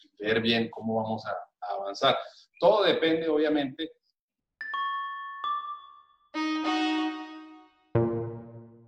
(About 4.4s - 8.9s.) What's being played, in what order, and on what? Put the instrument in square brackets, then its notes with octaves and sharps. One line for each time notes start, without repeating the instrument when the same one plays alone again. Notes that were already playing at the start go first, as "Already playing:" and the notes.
[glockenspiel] A6
C#6
D6
[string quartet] D#4
D#4 F#4
[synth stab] A#2